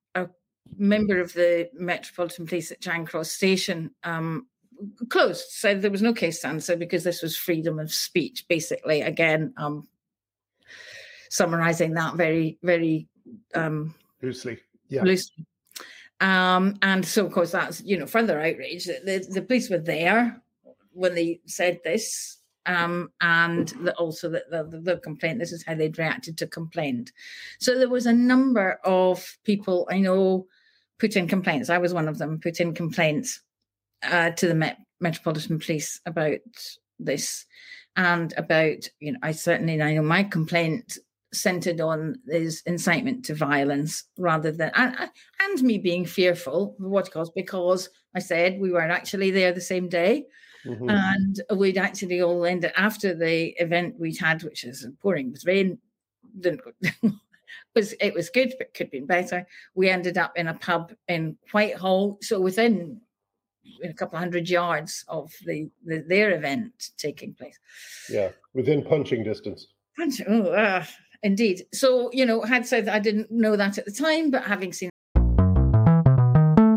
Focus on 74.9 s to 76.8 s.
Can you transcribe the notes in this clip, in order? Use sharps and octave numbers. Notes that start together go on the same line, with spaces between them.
A#1
F#2
C2
A2
E3
C3
B2
D#3
A3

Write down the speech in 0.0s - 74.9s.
a member of the Metropolitan Police at Charing Cross Station um, closed, said there was no case to answer because this was freedom of speech. Basically, again, um, summarizing that very, very um, loosely. Yeah. Loosely. Um, and so, of course, that's you know further outrage. The, the police were there when they said this, um, and the, also the, the, the, complaint. This is how they'd reacted to complaint. So there was a number of people I know put in complaints. I was one of them. Put in complaints uh, to the Met, Metropolitan Police about this and about you know. I certainly I know my complaint centered on is incitement to violence rather than and, and me being fearful of what caused because I said we weren't actually there the same day. Mm-hmm. And we'd actually all ended after the event we'd had, which is pouring with rain, didn't was it was good, but could have been better. We ended up in a pub in Whitehall, so within a couple of hundred yards of the, the their event taking place. Yeah, within punching distance. Punch, oh, uh, indeed. So you know, had said I didn't know that at the time, but having seen